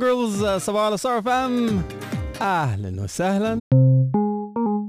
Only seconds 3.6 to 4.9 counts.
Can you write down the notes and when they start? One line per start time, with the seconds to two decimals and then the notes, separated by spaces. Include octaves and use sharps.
3.72 C3
4.14 G#3
4.56 A#3
4.66 G#3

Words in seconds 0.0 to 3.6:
girls, صباح على صار فام أهلا وسهلا